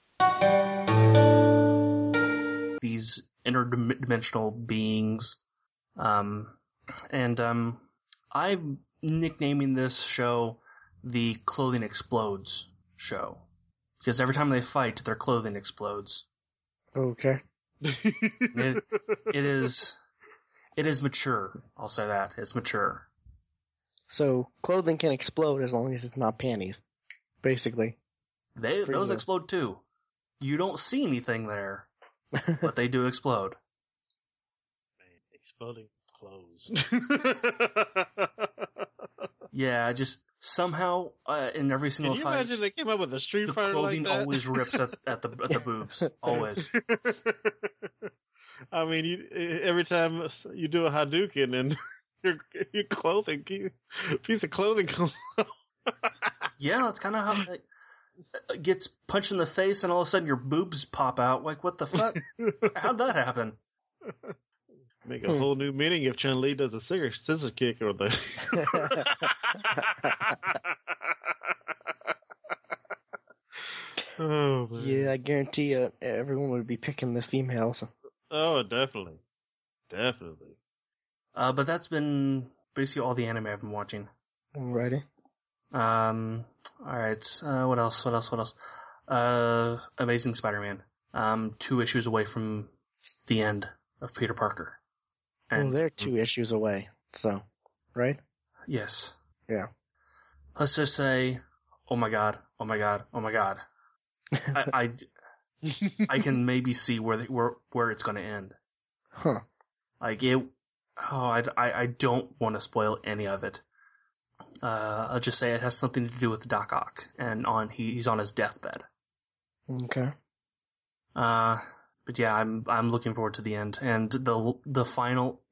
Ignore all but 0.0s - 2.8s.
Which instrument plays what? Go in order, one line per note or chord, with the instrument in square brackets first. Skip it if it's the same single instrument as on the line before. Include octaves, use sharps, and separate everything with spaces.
[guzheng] F#4
G3
A2
D4
A#4